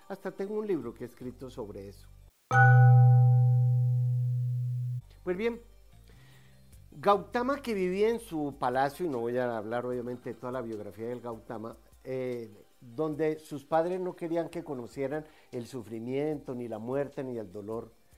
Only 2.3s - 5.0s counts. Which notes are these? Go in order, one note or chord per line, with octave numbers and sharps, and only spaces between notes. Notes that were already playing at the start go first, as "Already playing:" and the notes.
B2 G5 F#6